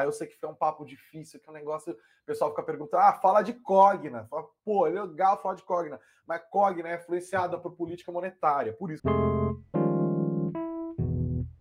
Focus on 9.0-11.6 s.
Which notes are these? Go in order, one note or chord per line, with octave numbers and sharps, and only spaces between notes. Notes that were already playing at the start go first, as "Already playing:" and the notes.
F2 C3 G#3 A3 G#4 C6
D#3 F3 G3 G#3 C#4 F4
E4
G#1 E2 B2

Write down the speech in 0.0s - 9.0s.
Eu sei que foi um papo difícil, que é um negócio, o pessoal fica perguntando, ah, fala de Cogna, pô, é legal falar de Cogna, mas Cogna é influenciada por política monetária, por isso